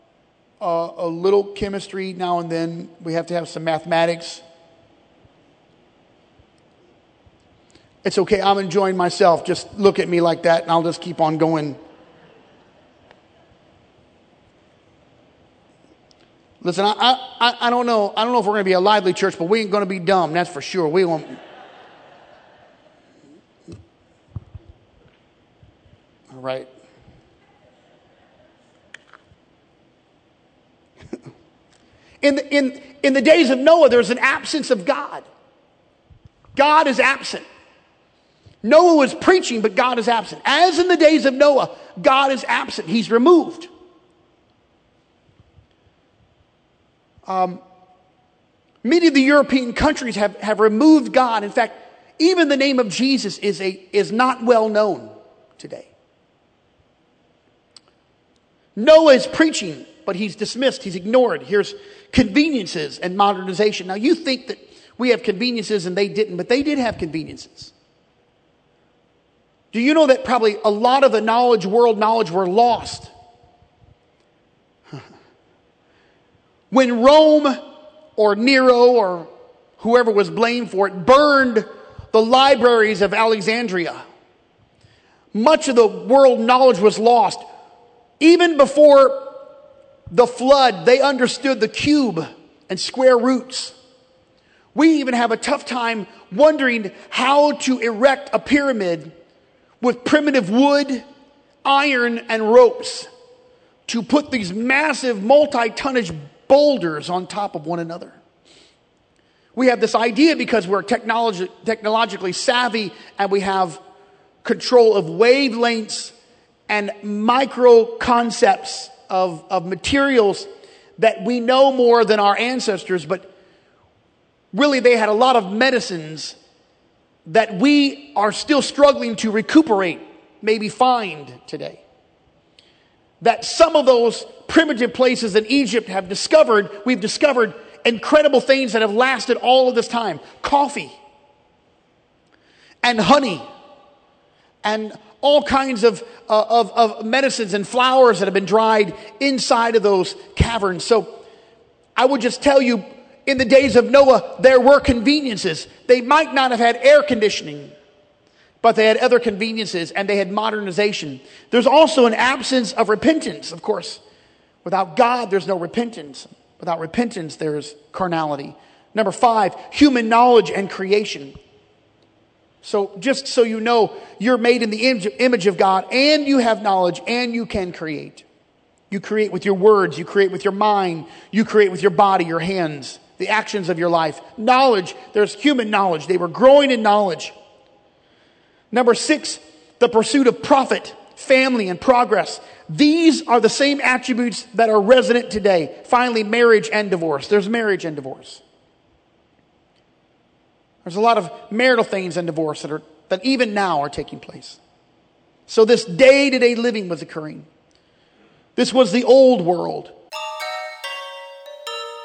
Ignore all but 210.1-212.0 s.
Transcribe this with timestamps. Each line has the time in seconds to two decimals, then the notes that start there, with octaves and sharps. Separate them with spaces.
210.12 D#5 A5 A#5 D6 D#6
210.40 D#5 F#5 E6 G6 C#7
210.84 C#5 A#5 C#6 G6 B6 G7
211.46 D5
211.67 A#4 A#5 D#6 E6 A6